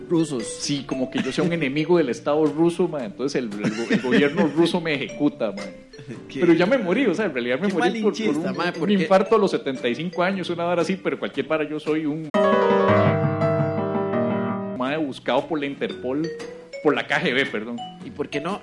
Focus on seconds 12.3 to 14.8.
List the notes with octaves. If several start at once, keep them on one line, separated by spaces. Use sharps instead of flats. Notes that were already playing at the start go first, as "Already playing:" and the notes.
G3 D#5
C#5
G3 B4
A#4
G3
C#5
G#2 D#5
E5
D#3
D#3
D#3 E5
D#3
G3
G3
A#2 D#5
G3
G3